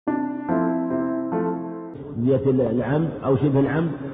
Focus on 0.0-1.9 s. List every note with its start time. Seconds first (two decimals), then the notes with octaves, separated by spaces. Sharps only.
0.07 C3 D4
0.49 F3 A3 C4 E4
0.90 C3 C4 E4
1.32 F3 A3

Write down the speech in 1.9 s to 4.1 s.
دية العمد أو شبه العمد